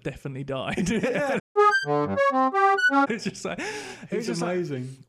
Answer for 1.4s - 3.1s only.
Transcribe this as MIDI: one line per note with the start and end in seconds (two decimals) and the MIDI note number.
1.58 1.69 68
1.71 1.84 91
1.85 2.04 50
2.05 2.14 43
2.17 2.30 73
2.32 2.48 60
2.54 2.74 67
2.78 2.88 90
2.91 3.04 61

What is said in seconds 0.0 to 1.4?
definitely died. Yeah.